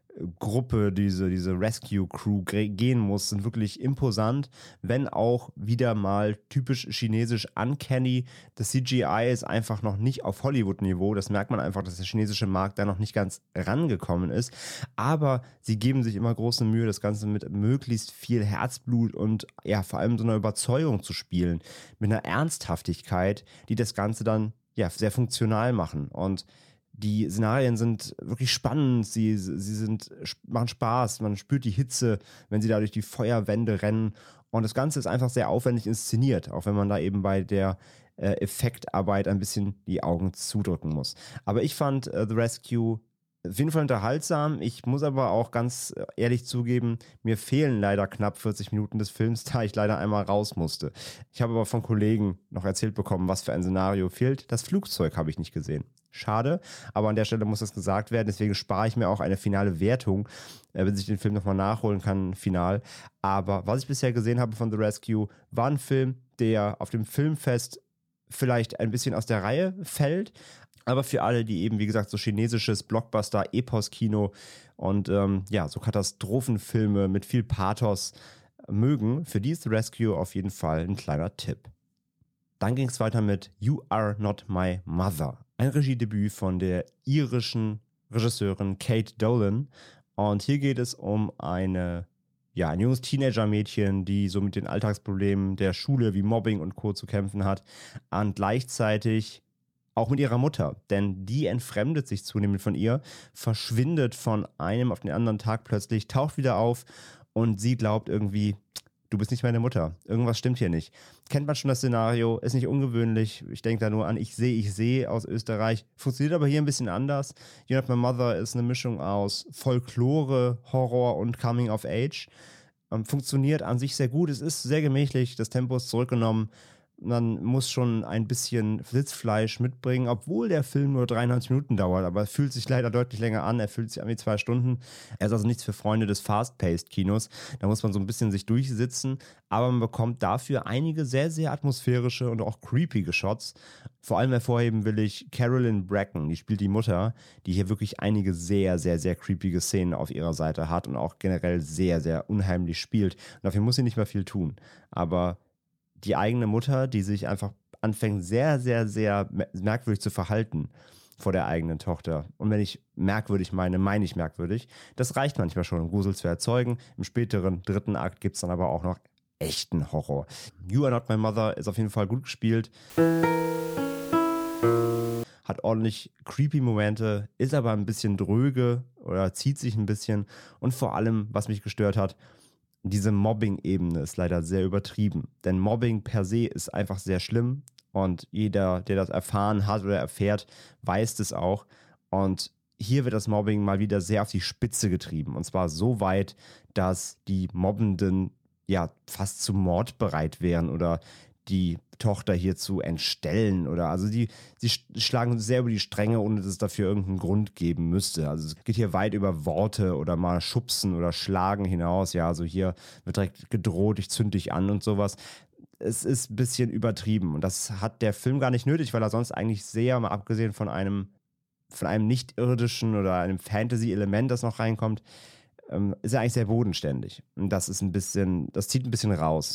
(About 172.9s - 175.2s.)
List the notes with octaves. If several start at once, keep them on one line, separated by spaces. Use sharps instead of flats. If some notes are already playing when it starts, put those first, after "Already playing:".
E3
A#4
C#4
E4
A#2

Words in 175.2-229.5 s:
hat ordentlich creepy Momente, ist aber ein bisschen dröge oder zieht sich ein bisschen. Und vor allem, was mich gestört hat, diese Mobbing-Ebene ist leider sehr übertrieben. Denn Mobbing per se ist einfach sehr schlimm. Und jeder, der das erfahren hat oder erfährt, weiß es auch. Und hier wird das Mobbing mal wieder sehr auf die Spitze getrieben. Und zwar so weit, dass die Mobbenden ja fast zu Mord bereit wären oder die Tochter hier zu entstellen oder also die, sie schlagen sehr über die Stränge, ohne dass es dafür irgendeinen Grund geben müsste. Also es geht hier weit über Worte oder mal schubsen oder schlagen hinaus. Ja, also hier wird direkt gedroht, ich zünd dich an und sowas es ist ein bisschen übertrieben. Und das hat der Film gar nicht nötig, weil er sonst eigentlich sehr, mal abgesehen von einem, von einem nicht-irdischen oder einem Fantasy-Element, das noch reinkommt, ähm, ist er eigentlich sehr bodenständig. Und das ist ein bisschen, das zieht ein bisschen raus.